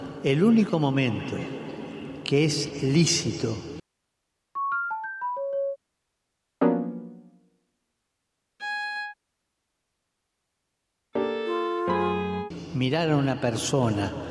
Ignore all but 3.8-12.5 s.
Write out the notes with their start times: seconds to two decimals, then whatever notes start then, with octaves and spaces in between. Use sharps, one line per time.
4.55 C#6
4.72 F6
4.91 A5
5.04 G6
5.21 B5
5.37 C#5
5.53 C#5
6.61 F3 F#3 A#3 B3 C#4 D4
8.60 G#5
11.15 A#3 D4 G4 A4
11.46 F4
11.87 F#2 A3 G#4 C5 G#5 B5